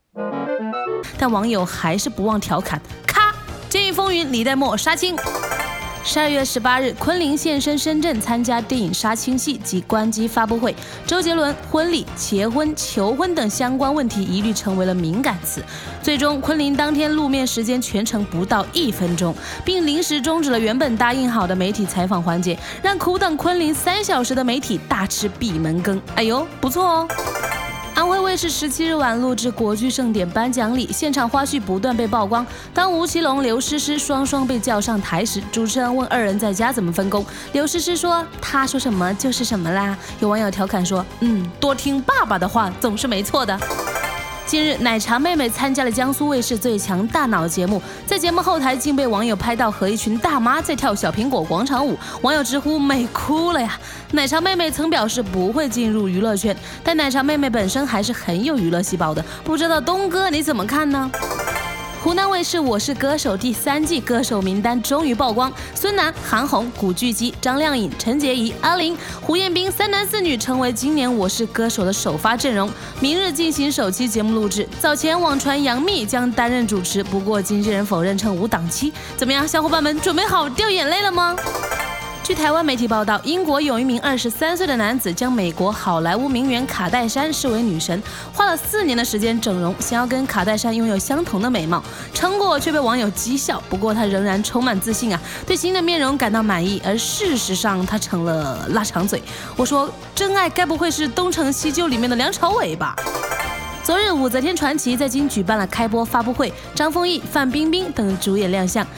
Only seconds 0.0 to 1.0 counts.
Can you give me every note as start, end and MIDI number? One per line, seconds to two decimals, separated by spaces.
0.15 0.28 46
0.15 0.28 53
0.15 0.28 56
0.29 0.45 42
0.29 0.45 47
0.29 0.45 50
0.29 0.45 55
0.29 0.45 58
0.29 0.45 61
0.45 0.53 62
0.45 0.53 72
0.58 0.71 57
0.71 0.80 47
0.71 0.80 78
0.71 0.80 88
0.86 1.00 36
0.86 1.00 41
0.86 1.00 48
0.86 1.00 66
0.86 1.00 69